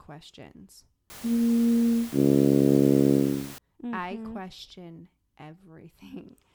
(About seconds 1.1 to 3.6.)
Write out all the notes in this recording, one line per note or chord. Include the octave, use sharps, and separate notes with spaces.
A#3
C#2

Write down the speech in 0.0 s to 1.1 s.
questions.